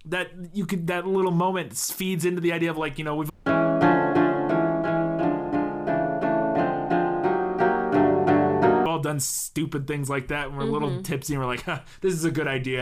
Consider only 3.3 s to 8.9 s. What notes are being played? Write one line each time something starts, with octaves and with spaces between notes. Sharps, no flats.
E3 G#3 C#4
D3 F3 A3 C#4
D3 F3 A3 C#4
E3 G#3 C#4
E3 G#3 C#4
D3 F3 G#3
D3 F3 G#3
C#3 E3 A3 D4
C#3 E3 A3 D4
D3 F3 G#3 C4
D3 F3 G#3 C4
F#3 A#3 D#4 G4
F#3 A#3 D#4 G4
G2 D3 F#3 A3
G2 D3 F#3 A3
B2 F#3 A#3 D#4